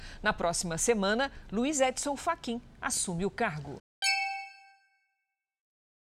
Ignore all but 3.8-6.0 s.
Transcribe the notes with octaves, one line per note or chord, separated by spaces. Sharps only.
G5 C#7 E7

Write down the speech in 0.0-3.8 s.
Na próxima semana, Luiz Edson Fachin assume o cargo.